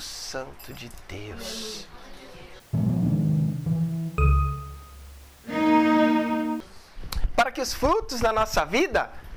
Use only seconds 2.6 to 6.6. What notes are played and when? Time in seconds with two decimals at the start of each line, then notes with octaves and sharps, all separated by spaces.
2.73 A#2 E3 G#3 B3
2.86 F3 F#3 A#3 B3
3.02 C3 D#3 G#3 D4
3.66 E3
4.18 C#2 D#6
5.46 A#3 D#4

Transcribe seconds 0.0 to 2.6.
Santo de Deus.